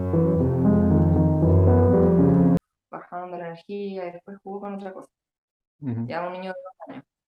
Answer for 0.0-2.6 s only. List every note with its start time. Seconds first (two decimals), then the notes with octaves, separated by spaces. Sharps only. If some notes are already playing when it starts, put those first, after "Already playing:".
Already playing: F#2
0.13 E3
0.39 F2 C3
0.65 G#3
0.90 D#3
1.16 D#3
1.42 F#2 E3
1.67 B3
1.93 F2 G3
2.19 C#3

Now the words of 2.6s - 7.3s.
bajando la energía y después jugó con otra cosa. Ya un niño de dos años.